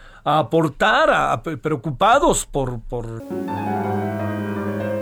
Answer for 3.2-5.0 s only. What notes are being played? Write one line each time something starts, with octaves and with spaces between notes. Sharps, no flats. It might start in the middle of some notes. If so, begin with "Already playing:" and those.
Already playing: C#4
F#3
G#2 A5
G#5
G3 F#5
F5
G#2 F#5
E3 E5
G#2 D#5
G3
G#2 D5
C#5
E3
C5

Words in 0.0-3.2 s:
a aportar, a, preocupados por, por